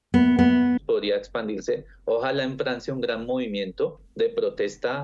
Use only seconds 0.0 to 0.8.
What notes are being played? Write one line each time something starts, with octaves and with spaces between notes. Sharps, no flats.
B3
B3